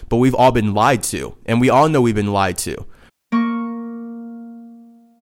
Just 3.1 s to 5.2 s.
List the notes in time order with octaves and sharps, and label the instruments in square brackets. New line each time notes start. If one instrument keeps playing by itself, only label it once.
[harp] A#3 C#6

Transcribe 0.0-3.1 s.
But we've all been lied to, and we all know we've been lied to.